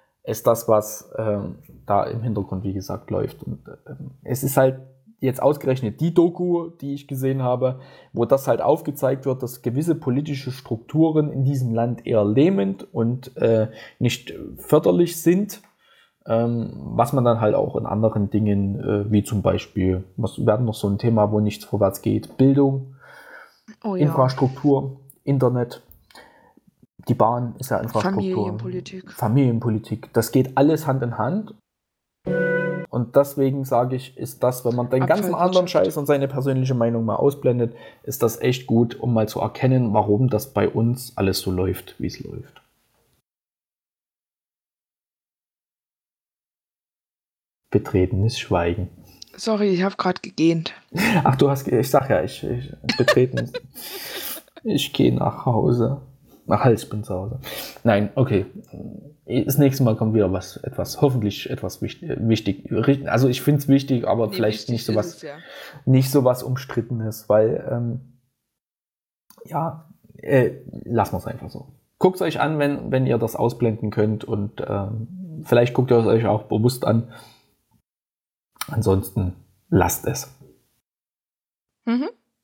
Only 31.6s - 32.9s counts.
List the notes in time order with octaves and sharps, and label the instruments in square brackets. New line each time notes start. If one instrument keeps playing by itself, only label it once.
[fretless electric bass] D3 F3 F#3 [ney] B4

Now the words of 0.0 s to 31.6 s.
ist das, was ähm, da im Hintergrund, wie gesagt, läuft. Und ähm, es ist halt jetzt ausgerechnet die Doku, die ich gesehen habe, wo das halt aufgezeigt wird, dass gewisse politische Strukturen in diesem Land eher lähmend und äh, nicht förderlich sind, ähm, was man dann halt auch in anderen Dingen, äh, wie zum Beispiel, was werden noch so ein Thema, wo nichts vorwärts geht, Bildung, oh ja. Infrastruktur, Internet, die Bahn ist ja Infrastruktur. Familienpolitik. Familienpolitik. Das geht alles Hand in Hand.